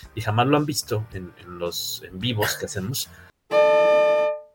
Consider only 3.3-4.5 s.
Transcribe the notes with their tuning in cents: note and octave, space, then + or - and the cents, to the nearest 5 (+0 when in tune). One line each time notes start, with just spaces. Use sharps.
A4 +0 D5 +40